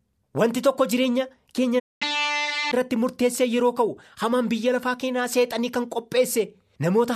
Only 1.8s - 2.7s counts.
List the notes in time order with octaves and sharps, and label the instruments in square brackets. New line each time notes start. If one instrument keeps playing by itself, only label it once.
[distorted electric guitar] D4